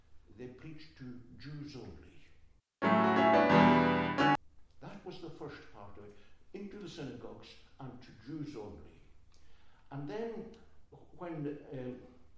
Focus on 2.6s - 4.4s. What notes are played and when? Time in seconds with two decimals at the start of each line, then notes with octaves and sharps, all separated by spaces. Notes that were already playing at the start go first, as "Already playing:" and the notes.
2.82 A2 F#3 A3 C#4
3.04 F#4
3.16 C#4 E4
3.33 B3 D4
3.49 E2 B2 G3
4.18 D3 C#4